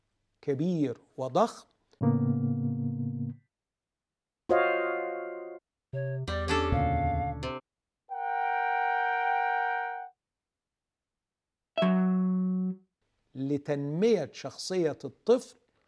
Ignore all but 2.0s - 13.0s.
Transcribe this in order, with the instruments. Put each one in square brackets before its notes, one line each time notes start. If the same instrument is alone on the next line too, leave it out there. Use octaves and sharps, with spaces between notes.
[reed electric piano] A2 C#3 A#3 B3
[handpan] F4 F#4 C5 C#5 D#5 F5
[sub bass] C3 [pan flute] C#5
[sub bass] E2 [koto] G3 [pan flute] D5
[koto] C#4 D4 A4 [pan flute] G4
[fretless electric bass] D2 A#2 C#3 [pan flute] F5
[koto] C3
[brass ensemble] A#4 F#5 G5
[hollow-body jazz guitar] F#3 E5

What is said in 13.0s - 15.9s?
لتنمية شخصية الطفل